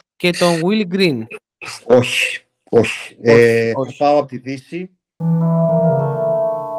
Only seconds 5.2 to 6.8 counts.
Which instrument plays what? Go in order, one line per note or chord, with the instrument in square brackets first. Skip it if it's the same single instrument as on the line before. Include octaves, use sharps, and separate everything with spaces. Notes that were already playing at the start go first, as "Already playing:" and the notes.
Already playing: [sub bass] E3 [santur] D4
[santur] E4
[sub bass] E3 [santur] A#3
[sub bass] E3
[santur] A#3
[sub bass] C#3
[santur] A3